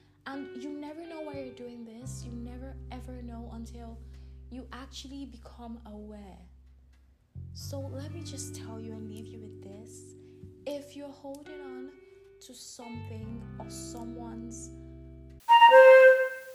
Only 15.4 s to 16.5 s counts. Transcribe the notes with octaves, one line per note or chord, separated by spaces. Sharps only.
A#5
A#5
C5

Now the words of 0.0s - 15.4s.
And you never know why you're doing this. You never ever know until you actually become aware so let me just tell you and leave you with this. If you're holding on to something or someone's